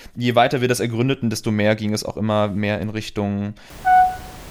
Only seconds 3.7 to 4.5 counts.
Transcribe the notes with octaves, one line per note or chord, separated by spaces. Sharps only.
F#5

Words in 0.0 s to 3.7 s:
je weiter wir das ergründeten, desto mehr ging es auch immer mehr in Richtung